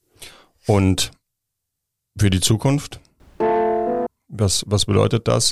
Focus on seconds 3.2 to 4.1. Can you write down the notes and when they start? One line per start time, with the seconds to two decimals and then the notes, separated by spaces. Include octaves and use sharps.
3.40 A3 F4
3.87 B3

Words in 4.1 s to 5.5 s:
Was, was bedeutet das?